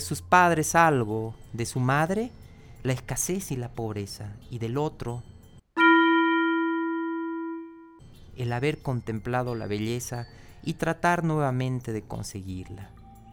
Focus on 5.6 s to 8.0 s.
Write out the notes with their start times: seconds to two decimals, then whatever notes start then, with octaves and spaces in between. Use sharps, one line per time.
5.77 E4 B5 F6 A#6 D7 G7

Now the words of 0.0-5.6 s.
sus padres algo, de su madre la escasez y la pobreza, y del otro